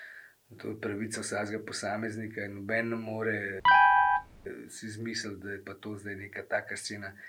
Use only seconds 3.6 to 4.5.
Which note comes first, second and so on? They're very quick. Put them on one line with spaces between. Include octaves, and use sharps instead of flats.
B5 G6 G5 G#5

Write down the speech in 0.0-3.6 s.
to je pravica vsakega posameznika in noben ne more